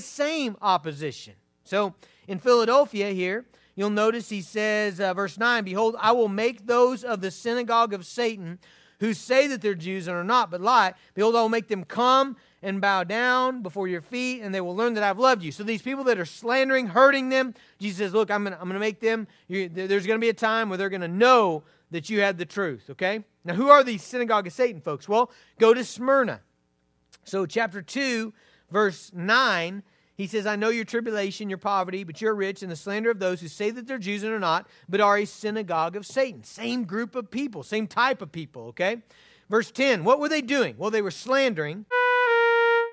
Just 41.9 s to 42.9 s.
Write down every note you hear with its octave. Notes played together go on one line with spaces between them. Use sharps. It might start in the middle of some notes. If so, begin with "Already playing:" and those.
Already playing: B4
A#4